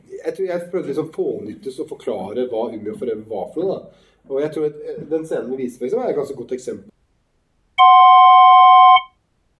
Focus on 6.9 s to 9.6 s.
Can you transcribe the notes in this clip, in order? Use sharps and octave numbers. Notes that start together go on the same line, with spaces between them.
F#5 C6